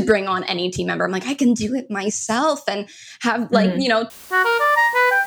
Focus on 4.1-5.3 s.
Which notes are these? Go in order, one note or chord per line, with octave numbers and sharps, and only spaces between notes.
F#4
A#4
D5
A#5
B4
G5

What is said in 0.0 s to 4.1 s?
bring on any team member. I'm like, I can do it myself and have like, mm-hmm. you know,